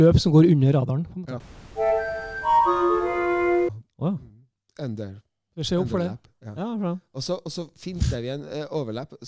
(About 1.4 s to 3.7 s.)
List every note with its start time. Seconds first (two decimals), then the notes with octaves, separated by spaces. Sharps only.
1.76 A4 E5 G5
1.96 G6
2.42 D#5 A#5 B5 C#6
2.65 F4 C#5 C#6 D#6
2.88 F4 A4
3.01 F4 B4 F5